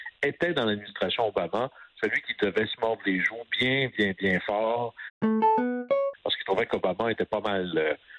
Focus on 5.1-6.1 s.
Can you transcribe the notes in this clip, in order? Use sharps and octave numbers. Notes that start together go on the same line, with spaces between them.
A3
A4
B3
C#5